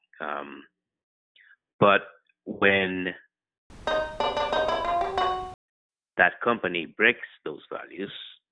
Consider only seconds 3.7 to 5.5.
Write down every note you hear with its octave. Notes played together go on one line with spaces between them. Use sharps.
D#4
D4
D4
D#4
E4
F4
G4
F#4